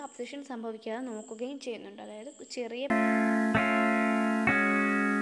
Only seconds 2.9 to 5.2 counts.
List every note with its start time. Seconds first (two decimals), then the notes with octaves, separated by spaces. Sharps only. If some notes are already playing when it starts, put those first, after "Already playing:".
Already playing: A3 C#4 F4
3.55 A3 C#4 F4
4.47 G#3 C#4 F#4